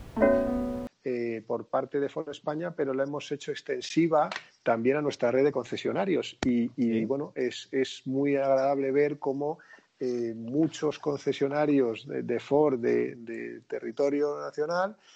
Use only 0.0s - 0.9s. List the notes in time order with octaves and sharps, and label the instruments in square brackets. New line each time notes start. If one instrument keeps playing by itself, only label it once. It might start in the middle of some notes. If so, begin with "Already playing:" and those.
[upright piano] A3
[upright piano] B3 [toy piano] C#4 F#4 C#5 E5
[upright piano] B3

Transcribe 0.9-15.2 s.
eh, por parte de Ford España, pero la hemos hecho extensiva también a nuestra red de concesionarios. Y, y, bueno, es, es muy agradable ver cómo eh, muchos concesionarios de, de Ford de, de territorio nacional